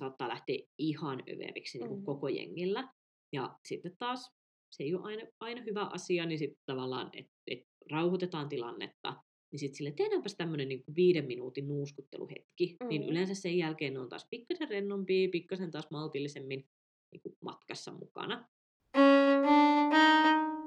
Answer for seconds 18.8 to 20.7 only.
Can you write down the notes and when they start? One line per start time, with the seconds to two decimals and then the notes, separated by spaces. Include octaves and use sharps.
18.96 C#4
19.44 D4
19.92 D#4